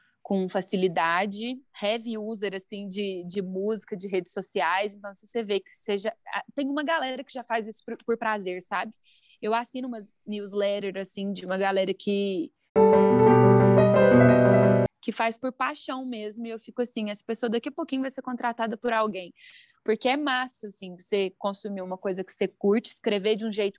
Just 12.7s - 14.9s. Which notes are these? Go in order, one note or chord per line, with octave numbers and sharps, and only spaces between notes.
G3 A4
G3
B2
A4
B2 G4
G3
G3
G3 D#5
G3 C5
B4
B2
E5
B2 D#5
G3
E5
G3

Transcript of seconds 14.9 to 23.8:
que faz por paixão mesmo, e eu fico assim, essa pessoa daqui a pouquinho vai ser contratada por alguém. Porque é massa, assim, você consumir uma coisa que você curte, escrever de um jeito